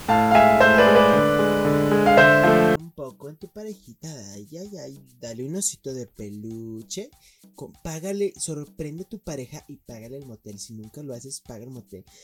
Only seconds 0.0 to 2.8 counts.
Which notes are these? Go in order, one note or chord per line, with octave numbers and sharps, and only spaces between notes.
A2 F5 A5
F5
G#3 E5 G#5
A2 C5 E5
B4 D5
G#3
B4 D5
D3
G#3
D3
G#3
F5
D3 C5 E5
F3 A3